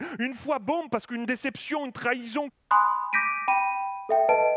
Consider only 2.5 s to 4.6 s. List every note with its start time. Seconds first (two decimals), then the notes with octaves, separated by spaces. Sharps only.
2.71 G#5 B5 C6 D#6 F#6
3.13 D6 G6 A#6 B6 D7 D#7
3.48 G5 B5 D#7
4.09 A4 E5 G5
4.29 B4 D#5 A5 D7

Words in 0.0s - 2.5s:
une fois bombe parce qu'une déception, une trahison,